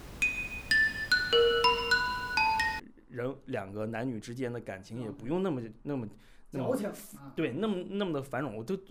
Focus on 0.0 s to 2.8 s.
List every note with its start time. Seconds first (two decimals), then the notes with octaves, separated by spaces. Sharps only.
0.22 D#7
0.71 A6
1.12 F#6
1.33 A#4
1.64 B5
1.91 F#6
2.37 A5
2.60 A#6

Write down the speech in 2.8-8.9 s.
人两个男女之间的感情也不用那么那么矫情啊，对那么那么的繁荣，我都